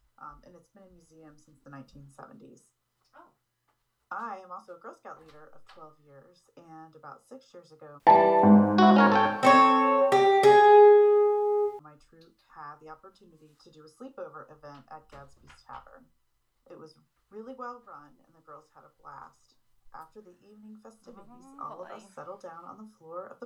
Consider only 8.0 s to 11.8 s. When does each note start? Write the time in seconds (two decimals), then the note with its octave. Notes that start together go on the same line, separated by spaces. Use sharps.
8.07 E3 G3 A5
8.43 G#2
8.78 E4 F#4
8.96 C#4 A#4 C#5
9.12 A4 C#5 G5
9.43 C4 A4 C#5
10.12 G4
10.43 G#4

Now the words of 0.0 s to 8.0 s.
Um, and it's been a museum since the 1970s. Oh. I am also a Girl Scout leader of 12 years, and about six years ago,